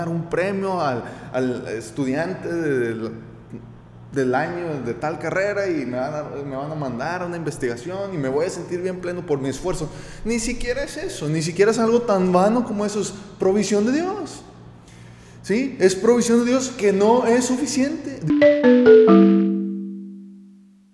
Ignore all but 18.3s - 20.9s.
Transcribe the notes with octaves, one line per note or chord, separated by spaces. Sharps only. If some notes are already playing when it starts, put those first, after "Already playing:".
Already playing: D4
D5
B3 B4
A4
G3 E4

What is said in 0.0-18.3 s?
dar un premio al, al estudiante de del año de tal carrera y me van, a, me van a mandar una investigación y me voy a sentir bien pleno por mi esfuerzo. Ni siquiera es eso, ni siquiera es algo tan vano como eso, es provisión de Dios. ¿Sí? Es provisión de Dios que no es suficiente.